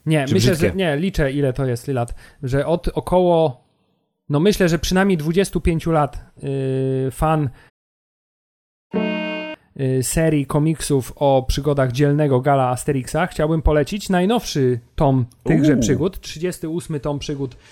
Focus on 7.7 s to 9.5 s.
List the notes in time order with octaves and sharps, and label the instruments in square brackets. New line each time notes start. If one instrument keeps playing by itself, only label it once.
[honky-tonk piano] F#3 A3 [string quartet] D#4